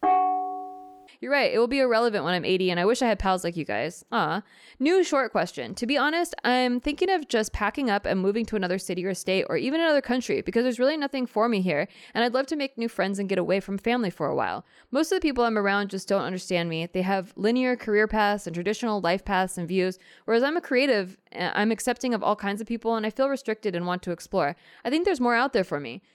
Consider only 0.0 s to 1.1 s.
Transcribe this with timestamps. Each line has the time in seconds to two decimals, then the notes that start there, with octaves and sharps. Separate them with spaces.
0.03 D4 G4 B4 E5 F#5 C#6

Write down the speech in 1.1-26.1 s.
You're right, it will be irrelevant when I'm 80, and I wish I had pals like you guys. Ah. New short question. To be honest, I'm thinking of just packing up and moving to another city or state or even another country because there's really nothing for me here, and I'd love to make new friends and get away from family for a while. Most of the people I'm around just don't understand me. They have linear career paths and traditional life paths and views, whereas I'm a creative, uh, I'm accepting of all kinds of people, and I feel restricted and want to explore. I think there's more out there for me.